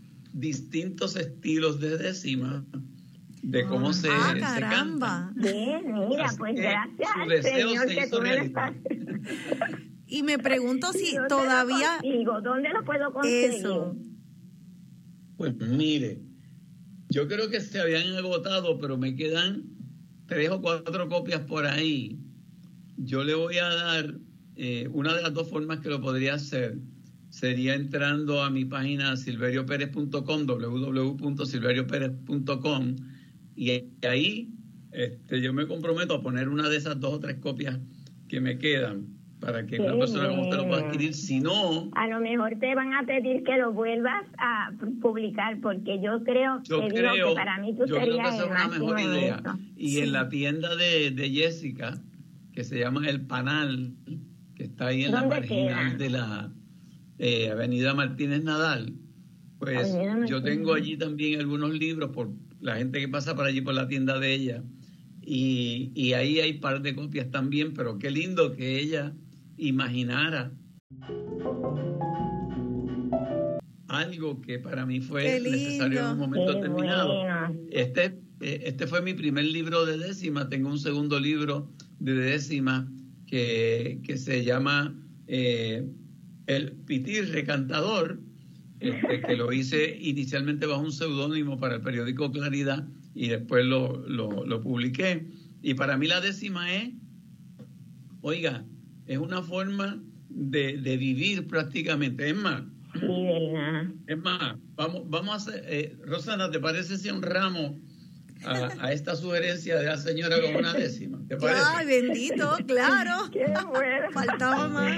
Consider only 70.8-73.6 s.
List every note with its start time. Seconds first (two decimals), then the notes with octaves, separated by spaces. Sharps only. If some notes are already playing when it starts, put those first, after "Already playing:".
70.90 C3
71.08 F3 G#4
71.27 C2 A4
71.45 B2 C5
71.64 D3 C5
71.82 F3
72.01 E3 G#5
72.19 B1
72.38 C2
72.56 B2
72.75 C2
72.94 B2
73.12 C3 E5
73.30 E3 D5